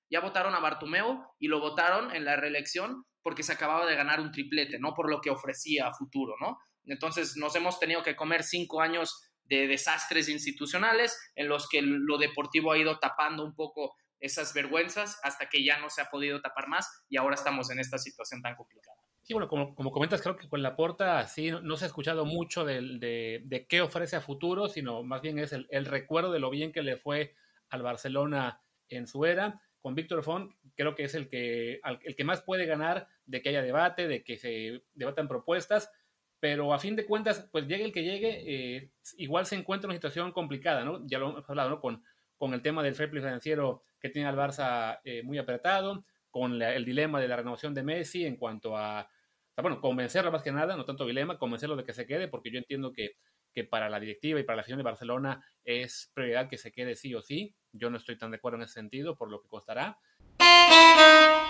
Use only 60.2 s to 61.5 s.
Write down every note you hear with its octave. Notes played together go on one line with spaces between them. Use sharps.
F4
E4
D#4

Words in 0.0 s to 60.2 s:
Ya votaron a Bartumeo y lo votaron en la reelección porque se acababa de ganar un triplete, no por lo que ofrecía a futuro, ¿no? Entonces nos hemos tenido que comer cinco años de desastres institucionales en los que lo deportivo ha ido tapando un poco esas vergüenzas hasta que ya no se ha podido tapar más y ahora estamos en esta situación tan complicada. Sí, bueno, como, comentas, creo que con la porta sí no, se ha escuchado mucho de, qué ofrece a futuro, sino más bien es el, recuerdo de lo bien que le fue al Barcelona en su era. Con Víctor Font creo que es el que, el que más puede ganar de que haya debate, de que se debatan propuestas, pero a fin de cuentas, pues llegue el que llegue, eh, igual se encuentra en una situación complicada, ¿no? Ya lo hemos hablado, ¿no? Con, con el tema del fair play financiero que tiene al Barça eh, muy apretado, con el dilema de la renovación de Messi en cuanto a, bueno, convencerlo más que nada, no tanto dilema, convencerlo de que se quede, porque yo entiendo que, que para la directiva y para la afición de Barcelona es prioridad que se quede sí o sí. Yo no estoy tan de acuerdo en ese sentido, por lo que costará.